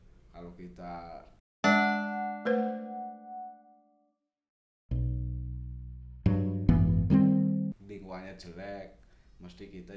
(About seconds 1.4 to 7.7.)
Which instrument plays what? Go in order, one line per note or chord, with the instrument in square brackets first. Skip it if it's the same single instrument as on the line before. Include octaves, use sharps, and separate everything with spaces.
[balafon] G#3 [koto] D4 [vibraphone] F#5
[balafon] A3 B4 C5
[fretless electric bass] B1
G2 F#3
G#1 F#2 E3 B3
D#3 G3 A#3 C4